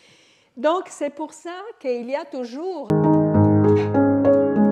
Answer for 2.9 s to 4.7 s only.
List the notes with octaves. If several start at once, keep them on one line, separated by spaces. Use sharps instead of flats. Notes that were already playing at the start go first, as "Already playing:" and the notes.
Already playing: D#3 G#3
D#4
G#2
G#4
C#4
C#5
G#3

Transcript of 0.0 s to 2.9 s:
Donc, c'est pour ça qu'il y a toujours